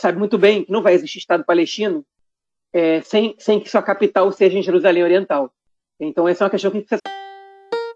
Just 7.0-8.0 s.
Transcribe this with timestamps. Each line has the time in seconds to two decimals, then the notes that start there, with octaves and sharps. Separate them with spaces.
7.05 G4
7.72 A#4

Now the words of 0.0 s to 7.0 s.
sabe muito bem que não vai existir Estado palestino é, sem, sem que sua capital seja em Jerusalém Oriental. Então, essa é uma questão que precisa